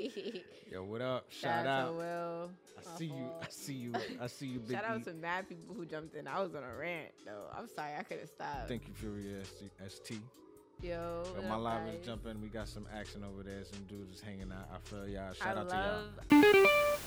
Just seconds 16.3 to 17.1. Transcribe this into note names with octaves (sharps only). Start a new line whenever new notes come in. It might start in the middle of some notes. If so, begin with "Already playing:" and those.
D4
G#4
G4
D5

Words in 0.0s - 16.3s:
Yo, what up? Shout, Shout out. Will. I see you. I see you. I see you. Big Shout out to mad people who jumped in. I was on a rant though. I'm sorry, I could have stopped. Thank you, Fury ST. Yo, Yo my live is jumping. We got some action over there. Some dudes is hanging out. I feel y'all. Shout I out love, to y'all.